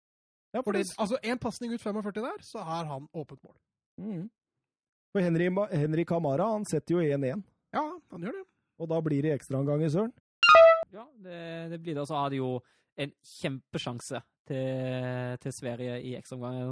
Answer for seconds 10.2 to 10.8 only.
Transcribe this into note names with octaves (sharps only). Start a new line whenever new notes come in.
F6
D#6
E5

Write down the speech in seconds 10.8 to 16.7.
Ja, det, det blir det. Og så har de jo en kjempesjanse til, til Sverige i ekstraomgangen.